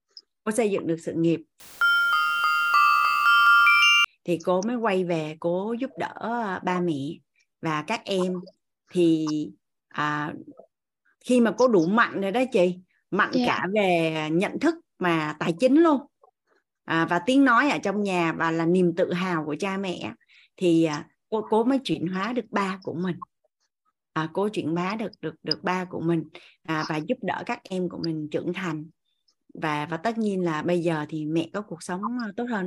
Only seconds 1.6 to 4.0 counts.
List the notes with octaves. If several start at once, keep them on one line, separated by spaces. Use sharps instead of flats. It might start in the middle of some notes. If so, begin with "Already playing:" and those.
F6
D#6
D#6
D6
D#6
F6
F6
D7
F7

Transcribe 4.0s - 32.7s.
thì cô mới quay về cố giúp đỡ à, ba mẹ và các em. Thì à, khi mà cô đủ mạnh rồi đó chị mạnh Dạ. cả về nhận thức mà tài chính luôn. À, và tiếng nói ở trong nhà và là niềm tự hào của cha mẹ. Thì à, cô cố mới chuyển hóa được ba của mình. À, cô chuyển bá được được được ba của mình à, và giúp đỡ các em của mình trưởng thành và và tất nhiên là bây giờ thì mẹ có cuộc sống ờ, tốt hơn